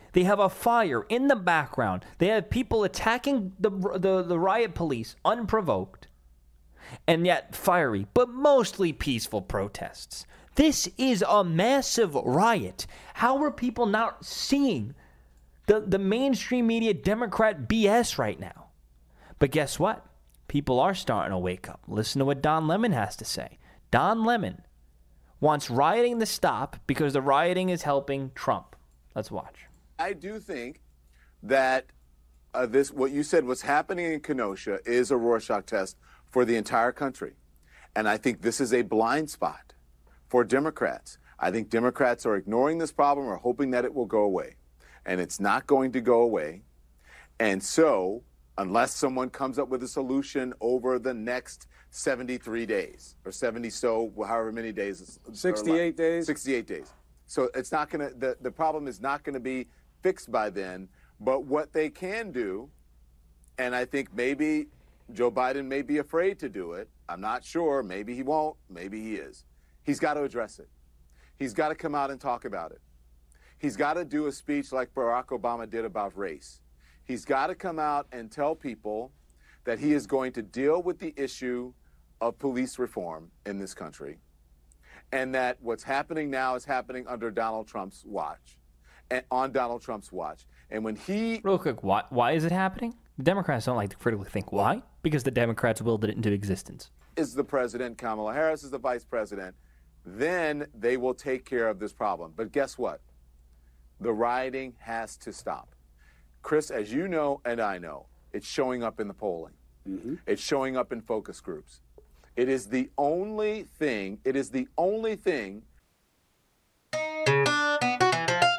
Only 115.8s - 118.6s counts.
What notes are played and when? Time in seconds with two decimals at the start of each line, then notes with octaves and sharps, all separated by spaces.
116.93 D#4
117.26 C#3
117.46 D4
117.81 B3
118.01 F#4
118.12 E3
118.28 F3
118.42 F5